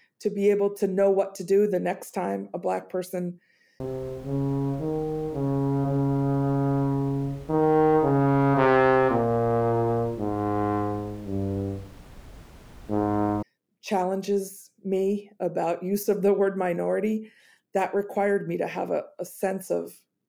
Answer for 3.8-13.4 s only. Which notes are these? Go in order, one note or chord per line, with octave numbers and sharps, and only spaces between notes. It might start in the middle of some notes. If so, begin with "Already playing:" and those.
Already playing: C3
C#3
D#3
C#3
C#3
D#3
C#3
C3
A#2
G#2
G2
G#2